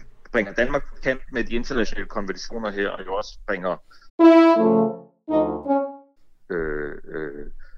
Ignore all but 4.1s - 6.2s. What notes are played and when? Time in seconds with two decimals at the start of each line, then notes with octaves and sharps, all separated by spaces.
4.20 E4
4.57 C#3 F3 A3
5.29 D2 D3 F3 D#4
5.66 C#4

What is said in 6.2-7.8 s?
øh, øh,